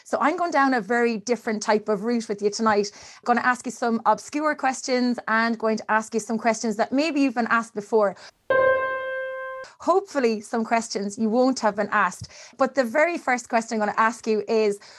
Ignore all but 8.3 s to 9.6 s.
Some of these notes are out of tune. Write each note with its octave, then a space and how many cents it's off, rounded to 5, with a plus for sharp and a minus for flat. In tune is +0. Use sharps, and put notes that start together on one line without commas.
C5 +0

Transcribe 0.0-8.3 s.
So I'm going down a very different type of route with you tonight. I'm going to ask you some obscure questions and going to ask you some questions that maybe you've been asked before.